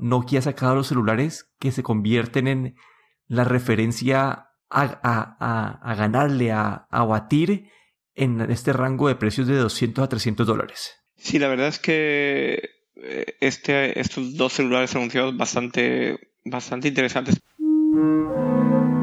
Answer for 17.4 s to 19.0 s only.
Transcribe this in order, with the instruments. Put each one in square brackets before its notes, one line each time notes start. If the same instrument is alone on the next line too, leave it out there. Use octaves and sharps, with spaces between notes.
[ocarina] D#4
[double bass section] D#3
[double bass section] D#3 A3 B3 [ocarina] C5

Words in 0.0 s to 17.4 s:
Nokia ha sacado los celulares que se convierten en la referencia a, ganarle, a, a batir en este rango de precios de 200 a 300 dólares. Sí, la verdad es que eh, este, estos dos celulares anunciados bastante, bastante interesantes,